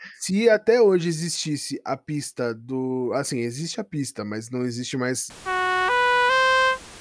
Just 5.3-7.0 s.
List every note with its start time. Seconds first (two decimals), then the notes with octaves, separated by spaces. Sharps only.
5.47 F#4
5.89 B4
6.29 C5